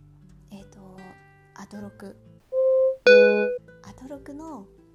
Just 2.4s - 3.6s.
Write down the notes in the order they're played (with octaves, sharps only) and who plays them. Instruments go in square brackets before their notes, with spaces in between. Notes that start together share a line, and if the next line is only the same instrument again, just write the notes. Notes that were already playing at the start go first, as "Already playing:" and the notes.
[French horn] C5
[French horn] G#3 [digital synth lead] B4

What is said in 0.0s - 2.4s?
えっ、ー、とアトロク